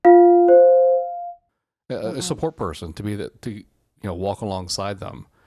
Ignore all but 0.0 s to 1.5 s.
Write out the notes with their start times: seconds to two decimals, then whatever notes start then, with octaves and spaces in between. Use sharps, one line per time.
0.05 F4 F5
0.48 C5